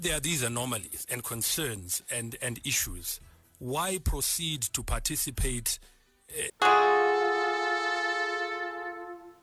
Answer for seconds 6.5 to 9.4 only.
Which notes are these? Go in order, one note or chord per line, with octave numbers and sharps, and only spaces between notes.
G#3 F4 F#4 G#4 A4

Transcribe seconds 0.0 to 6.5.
there are these anomalies and concerns and, and issues, why proceed to participate uh,